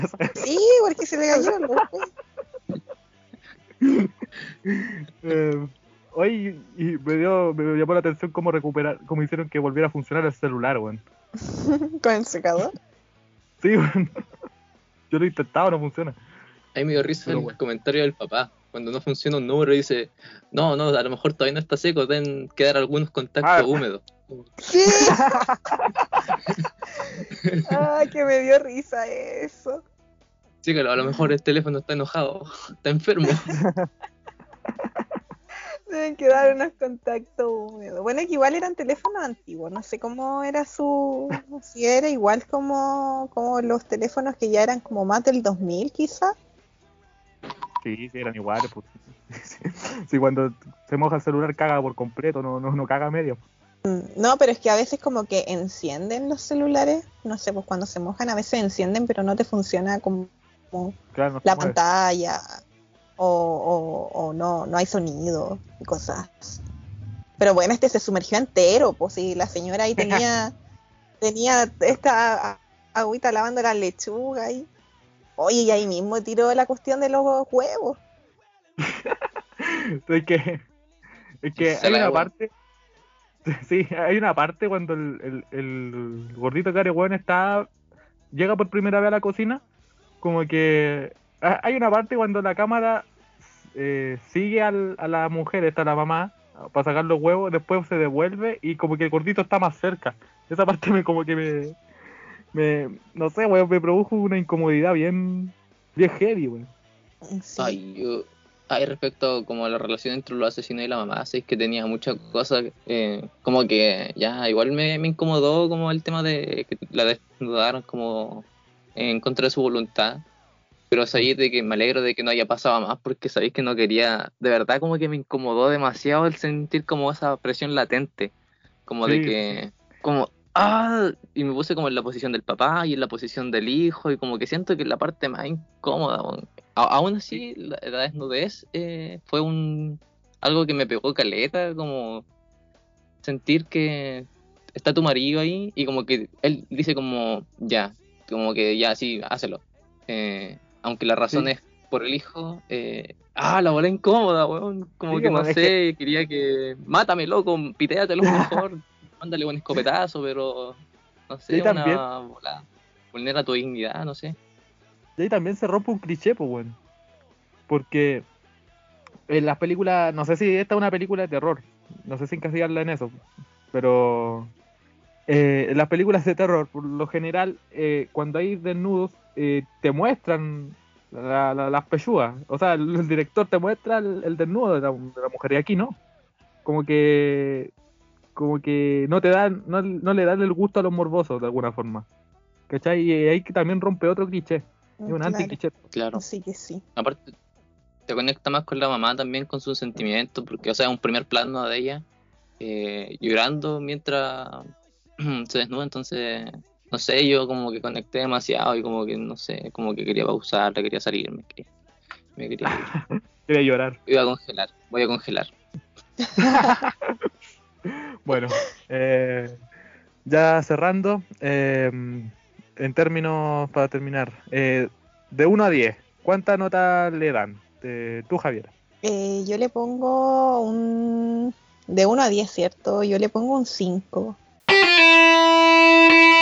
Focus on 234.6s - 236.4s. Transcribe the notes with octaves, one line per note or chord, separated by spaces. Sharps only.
G4
F4
E4
E4